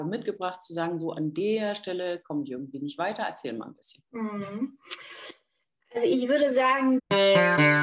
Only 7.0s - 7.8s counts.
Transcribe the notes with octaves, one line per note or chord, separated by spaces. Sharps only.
G3
F3
D3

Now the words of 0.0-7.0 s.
mitgebracht, zu sagen, so an der Stelle komme ich irgendwie nicht weiter? Erzähl mal ein bisschen. Mhm. Also ich würde sagen,